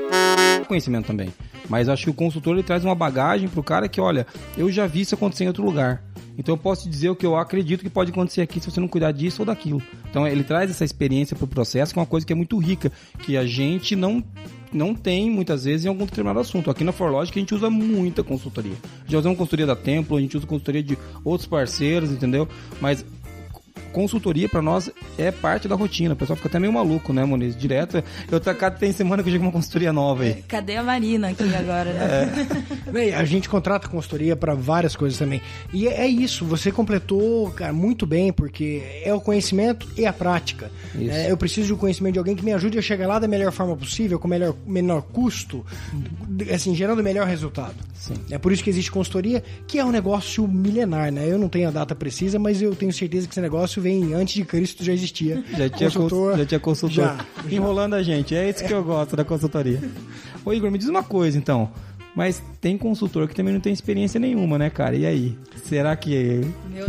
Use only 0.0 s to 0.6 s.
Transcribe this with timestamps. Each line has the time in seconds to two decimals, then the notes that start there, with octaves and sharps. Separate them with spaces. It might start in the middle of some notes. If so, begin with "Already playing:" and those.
Already playing: C#4 E4 G#4 C#5
0.12 F#3
0.37 F#3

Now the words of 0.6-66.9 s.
conhecimento também. Mas acho que o consultor ele traz uma bagagem pro cara que, olha, eu já vi isso acontecer em outro lugar. Então eu posso te dizer o que eu acredito que pode acontecer aqui se você não cuidar disso ou daquilo. Então ele traz essa experiência pro processo, que é uma coisa que é muito rica, que a gente não não tem muitas vezes em algum determinado assunto. Aqui na Forlogic a gente usa muita consultoria. Já usamos consultoria da Templo, a gente usa consultoria de outros parceiros, entendeu? Mas consultoria para nós é parte da rotina. O pessoal fica até meio maluco, né, Moniz? Direto. Eu tô, cada tem semana que eu chego uma consultoria nova aí. Cadê a Marina aqui agora, né? Bem, a gente contrata consultoria para várias coisas também. E é, é isso, você completou, cara, muito bem, porque é o conhecimento e a prática. É, eu preciso de um conhecimento de alguém que me ajude a chegar lá da melhor forma possível, com o melhor, menor custo, assim, gerando o melhor resultado. Sim. É por isso que existe consultoria, que é um negócio milenar, né? Eu não tenho a data precisa, mas eu tenho certeza que esse negócio vem antes de Cristo, já existia. Já tinha consultor. Já tinha consultor. Já. Enrolando a gente. É isso que eu gosto da consultoria. Ô Igor, me diz uma coisa então. Mas tem consultor que também não tem experiência nenhuma, né, cara? E aí? Será que. Meu